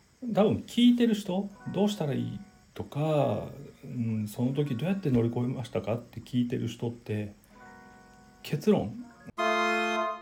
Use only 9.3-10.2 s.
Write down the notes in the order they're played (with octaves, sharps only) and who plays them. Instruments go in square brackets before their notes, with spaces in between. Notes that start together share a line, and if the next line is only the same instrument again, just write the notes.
[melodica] A3 F4 C6 D#6